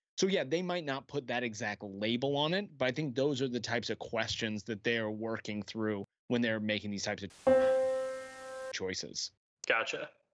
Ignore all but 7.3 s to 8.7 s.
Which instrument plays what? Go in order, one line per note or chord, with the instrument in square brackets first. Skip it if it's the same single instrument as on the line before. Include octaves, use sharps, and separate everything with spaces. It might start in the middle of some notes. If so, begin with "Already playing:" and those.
[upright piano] C4